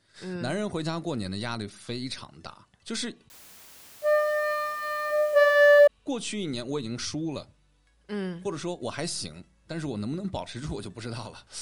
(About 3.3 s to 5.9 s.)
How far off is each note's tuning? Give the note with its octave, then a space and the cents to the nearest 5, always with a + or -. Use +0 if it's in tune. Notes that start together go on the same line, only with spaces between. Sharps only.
D5 +40
D5 -15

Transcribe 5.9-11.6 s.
过去一年我已经输了，嗯，或者说我还行，但是我能不能保持住我就不知道了。